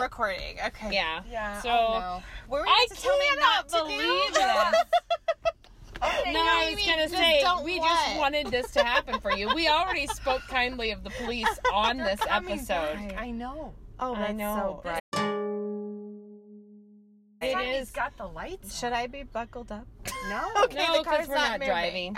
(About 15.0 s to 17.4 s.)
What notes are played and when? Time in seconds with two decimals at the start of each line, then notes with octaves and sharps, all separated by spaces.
15.13 G#3 D5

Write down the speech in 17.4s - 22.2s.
This time is. He's got the lights. Should I be buckled up? No. Okay, No, the 'cause car's we're not not driving.